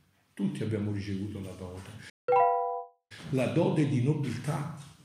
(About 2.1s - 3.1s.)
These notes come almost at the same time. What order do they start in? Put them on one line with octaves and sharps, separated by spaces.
B4 G5 B5 F5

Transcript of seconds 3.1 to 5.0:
la dote di nobiltà,